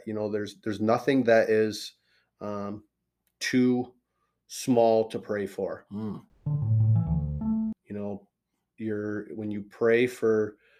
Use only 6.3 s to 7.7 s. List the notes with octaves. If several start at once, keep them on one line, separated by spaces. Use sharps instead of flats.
D3
A2
A2
E3
D2
A3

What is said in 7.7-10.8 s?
you know you're when you pray for